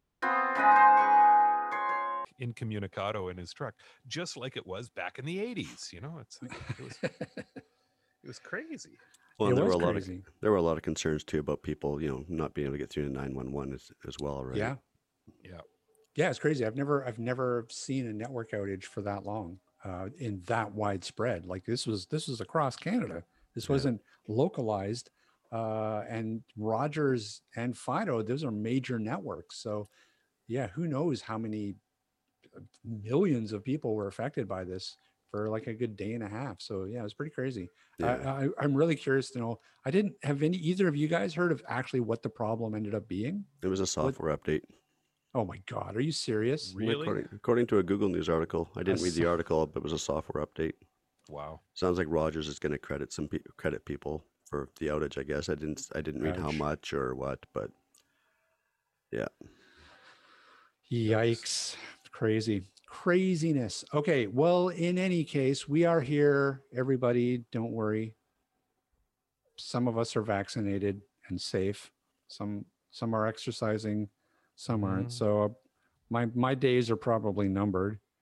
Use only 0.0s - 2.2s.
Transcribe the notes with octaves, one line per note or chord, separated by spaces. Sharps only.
B3 C4 F4
C#3 G#3 B4 D#5
D#4 C5
G#4 B4 C#6
C#5 C6
C#5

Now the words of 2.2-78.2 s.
incommunicado in his truck, just like it was back in the '80s. You know, it's like, it was it was crazy. Well, and there were a lot crazy. of there were a lot of concerns too about people, you know, not being able to get through to nine one one as as well, right? Yeah. Yeah. Yeah, it's crazy. I've never I've never seen a network outage for that long, uh, in that widespread. Like this was this was across Canada. This Yeah. wasn't localized. Uh, and Rogers and Fido, those are major networks. So yeah, who knows how many uh, millions of people were affected by this for like a good day and a half. So yeah, it was pretty crazy. Yeah. I, I'm really curious to know. I didn't have any either of you guys heard of actually what the problem ended up being. It was a software update. Oh my God, are you serious? Really? According, according to a Google News article, I didn't read the article, but it was a software update. Wow. Sounds like Rogers is going to credit some pe- credit people for the outage. I guess I didn't I didn't read how much or what, but yeah, Yikes. Crazy. Craziness. Okay. Well, in any case, we are here. Everybody, don't worry. Some of us are vaccinated and safe. Some some are exercising, some aren't. Mhm. So uh, my my days are probably numbered